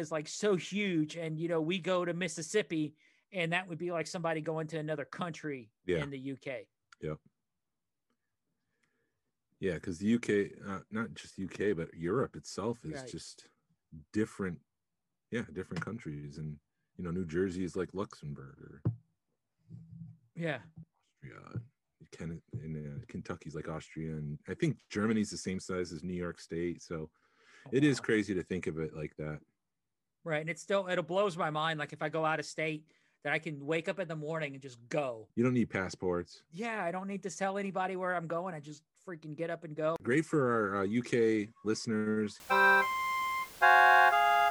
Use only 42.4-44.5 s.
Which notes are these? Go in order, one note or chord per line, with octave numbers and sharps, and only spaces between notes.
G3 C5 G5 E6
C6
F#4 C5 F5 G#5
G#4 F5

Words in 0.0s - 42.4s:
is like so huge and you know we go to mississippi and that would be like somebody going to another country Yeah. in the uk Yeah, because the UK, uh, not just UK, but Europe itself is Right. just different. Yeah, different countries, and you know, New Jersey is like Luxembourg or yeah Austria. Ken, in uh, Kentucky's like Austria, and I think Germany's the same size as New York State. So it is Oh, Wow. crazy to think of it like that. right and it still it blows my mind like if i go out of state that i can wake up in the morning and just go You don't need passports. yeah i don't need to tell anybody where i'm going i just freaking get up and go Great for our uh, UK listeners.